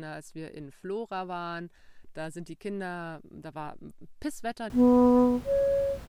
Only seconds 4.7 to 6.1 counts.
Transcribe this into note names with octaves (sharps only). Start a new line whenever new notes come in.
B3
C#5